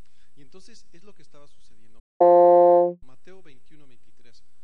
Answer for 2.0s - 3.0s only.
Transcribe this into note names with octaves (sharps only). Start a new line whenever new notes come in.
F3